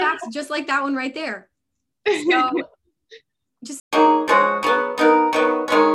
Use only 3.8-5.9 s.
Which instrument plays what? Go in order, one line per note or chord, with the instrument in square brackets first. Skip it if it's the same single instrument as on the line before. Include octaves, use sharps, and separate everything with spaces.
[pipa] F#3 A#3 D#4 G#4
F3 G#3 C#4 F#4
C#3 F#3 B3
B3 D#4 A#4
D#3 F#3 B3
D#3 G#3 C#4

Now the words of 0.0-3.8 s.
facts just like that one right there. So just